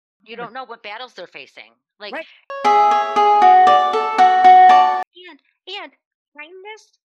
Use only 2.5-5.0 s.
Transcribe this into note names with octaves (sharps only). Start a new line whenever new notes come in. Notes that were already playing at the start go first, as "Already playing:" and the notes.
Already playing: C#5
G#4 E5
C#5
G#4
F#4
D5
A4
F#4 F#5
F#4
D5 A5 C#6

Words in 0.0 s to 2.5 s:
you don't know what battles they're facing. Like right.